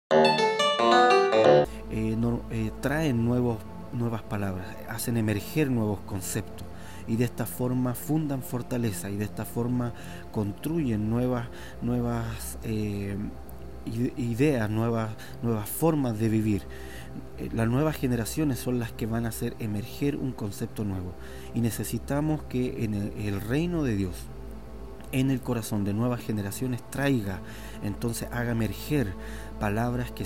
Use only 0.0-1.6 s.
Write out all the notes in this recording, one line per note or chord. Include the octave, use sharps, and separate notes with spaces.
D#2
A5
A4
D5
A#2
B3
G4
A2
D2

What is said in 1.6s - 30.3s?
eh, eh, traen nuevos, nuevas palabras, hacen emerger nuevos conceptos y de esta forma fundan fortaleza y de esta forma construyen nuevas, nuevas eh, ideas, nuevas, nuevas formas de vivir. Eh, las nuevas generaciones son las que van a hacer emerger un concepto nuevo. Y necesitamos que en el, reino de Dios en el corazón de nuevas generaciones traiga, entonces haga emerger palabras que